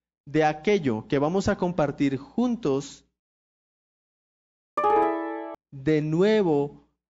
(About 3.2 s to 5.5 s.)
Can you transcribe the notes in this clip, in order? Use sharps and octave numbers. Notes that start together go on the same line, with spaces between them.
D5
G#4
A4
E4
E5